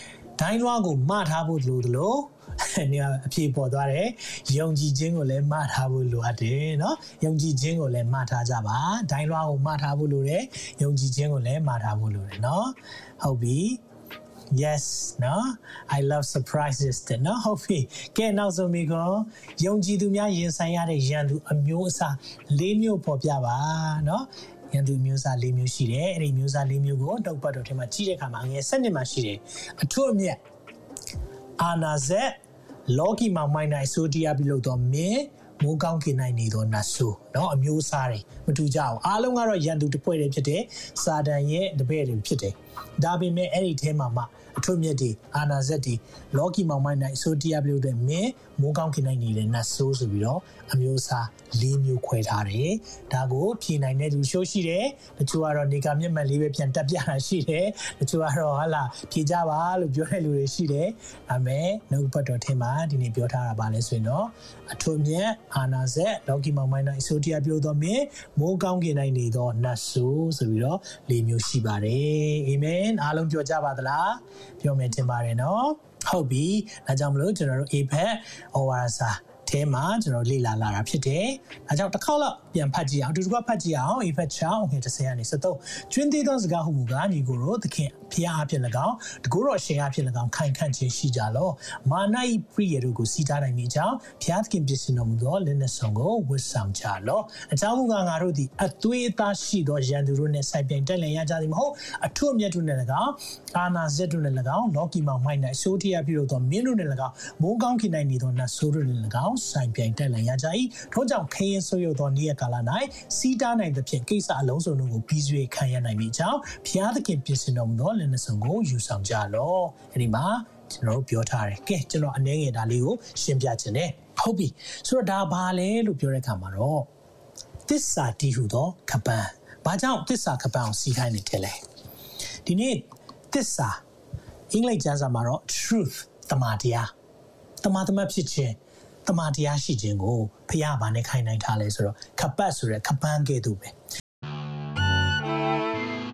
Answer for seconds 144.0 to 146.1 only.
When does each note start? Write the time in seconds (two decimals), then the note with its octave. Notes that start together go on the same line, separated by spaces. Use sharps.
144.23 D2
144.76 F#2 A5 F#6
145.22 A3 E4 G5
145.74 A2 B3 C7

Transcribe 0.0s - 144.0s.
ဒိုင်းလွားကိုမထားဖို့လိုသလိုနေအဖြေပေါ်သွားတယ်ယုံကြည်ခြင်းကိုလည်းမထားဖို့လိုအပ်တယ်เนาะယုံကြည်ခြင်းကိုလည်းမထားကြပါဒိုင်းလွားကိုမထားဖို့လိုတယ်ယုံကြည်ခြင်းကိုလည်းမထားဖို့လိုတယ်เนาะဟုတ်ပြီ yes နော် I love surprises တဲ့နော်ဟုတ်ပြီ ကဲနောက်ဆုံးမိကောယုံကြည်သူများရင်ဆိုင်ရတဲ့ရန်သူအမျိုးအစား၄မျိုးပေါ်ပြပါနော်ရန်သူမျိုးစား၄မျိုးရှိတယ်အဲ့ဒီမျိုးစား၄မျိုးကိုတောက်ပတ်တော်ထဲမှာကြီးတဲ့အခါမှာငယ်၁၂မှာရှိတယ်အထွတ်အမြတ်အာနာဇက်လောကီမှာမိုင်းနိုင်ဆိုဒီယာပြီးလို့တော့မင်းမိုးကောင်းခင်နိုင်နေသောနတ်ဆိုเนาะအမျိုးအစားတွေမတူကြအောင်အားလုံးကတော့ရန်သူတစ်ဖွဲ့တည်းဖြစ်တယ်စာတန်ရဲ့တပည့်တွေဖြစ်တယ်ဒါပေမဲ့အဲ့ဒီထဲမှာမှအထွတ်မြတ်တွေအာနာဇက်တွေလောကီမောင်မိုင်းနိုင်ဆိုတီယာဘလို့တဲ့မင်းမိုးကောင်းခင်နိုင်နေတဲ့နတ်ဆိုးဆိုပြီးတော့အမျိုးအစား၄မျိုးခွဲထားတယ်ဒါကိုဖြေနိုင်တဲ့လူရှိုးရှိတယ်တချို့ကတော့နေကမျက်မှန်လေးပဲပြန်တက်ပြတာရှိတယ်တချို့ကတော့ဟာလာဖြေကြပါလို့ပြောတဲ့လူတွေရှိတယ်ဒါပေမဲ့နှုတ်ပတ်တော်ထဲမှာဒီနေ့ပြောထားတာပါလဲဆိုရင်တော့အထွတ်မြတ်အာနာဇက်လောကီမောင်မိုင်းနိုင်ဆိုတီယာပြောတော့မင်းမိုးကောင်းခင်နိုင်နေသောနတ်ဆိုးဆိုပြီးတော့၄မျိုးရှိပါတယ်အာမင်အားလုံးပြောကြပါသလားပြောမယ်ထင်ပါတယ်နော်ဟုတ်ပြီ ဒါကြောင့်မလို့ကျွန်တော်တို့ APEC ORSA ထဲမှာကျွန်တော်လေ့လာလာတာဖြစ်တယ်။ အဲကြောင့်တစ်ခေါက်လောက်ပြန်ဖတ်ကြည့်အောင်အတူတူကဖတ်ကြည့်အောင် APEC ချောင်းငွေ30ကနေ73ကျွင်းသေးသောစကားဟုမူကားညီကိုတို့သခင်ဖျားအဖြစ်၎င်းတကူတော်ရှင်အဖြစ်၎င်းခိုင်ခန့်ခြင်းရှိကြလော မာနဤပရိယေတို့ကိုစီးတားနိုင်မိကြောင်းဖျားသခင်ပြည့်စုံတော်မူသောလက်နက်ဆောင်ကိုဝတ်ဆောင်ကြလောအကြောင်းမူကားငါတို့သည်အသွေးအသားရှိသောရန်သူတို့နှင့်ဆိုင်ပြိုင်တက်လည်ရကြသည်မဟုတ်အထွတ်အမြတ်တို့နှင့်၎င်းအာနာဇက်တို့နှင့်၎င်းလောကီမောင်မိုက်၌အစိုးတရားပြုလို့သောမင်းတို့နှင့်၎င်းမိုးကောင်းခင်နိုင်နေသောနတ်ဆိုးတို့နှင့်၎င်းဆိုင်ပြိုင်တက်လည်ရကြ၏ထို့ကြောင့်ခရင်ဆိုးရုပ်သောနေ့ရက်ကာလ၌စီးတားနိုင်သဖြင့်ကိစ္စအလုံးစုံတို့ကိုပြီးဆွေခံရနိုင်မိကြောင်းဖျားသခင်ပြည့်စုံတော်မူသောလက်နက်ဆောင်ကိုယူဆောင်ကြလောအဲ့ဒီမှာကျွန်တော်တို့ပြောထားတယ်ကဲကျွန်တော်အနေငယ်ဒါလေးကိုရှင်းပြခြင်းနဲ့ဟုတ်ပြီဆိုတော့ဒါဘာလဲလို့ပြောတဲ့အခါမှာတော့သစ္စာတည်ဟူသောကပန်းဘာကြောင့်သစ္စာကပန်းကိုစီးခိုင်းနေတယ်လဲဒီနေ့သစ္စာ အင်္ဂလိပ်ကျမ်းစာမှာတော့ truth တမန်တရားတမန်တမတ်ဖြစ်ခြင်းတမန်တရားရှိခြင်းကိုဖះဘာနဲ့ခိုင်းနိုင်ထားလဲဆိုတော့ခပတ်ဆိုတဲ့ခပန်းကဲ့သို့ပဲ